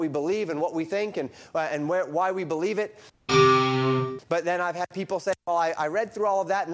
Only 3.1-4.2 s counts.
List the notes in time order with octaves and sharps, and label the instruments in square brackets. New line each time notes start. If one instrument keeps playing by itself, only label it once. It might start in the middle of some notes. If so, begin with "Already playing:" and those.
[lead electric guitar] C3 [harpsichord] G4 A#5 D6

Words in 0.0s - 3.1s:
we believe and what we think and, uh, and where, why we believe it.